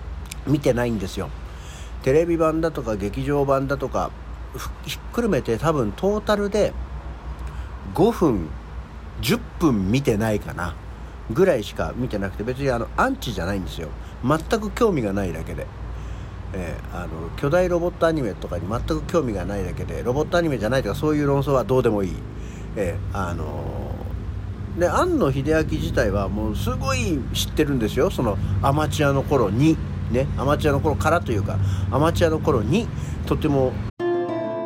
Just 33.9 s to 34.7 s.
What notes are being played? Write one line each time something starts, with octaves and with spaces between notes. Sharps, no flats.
D3 F4
C4
D3 E4
A3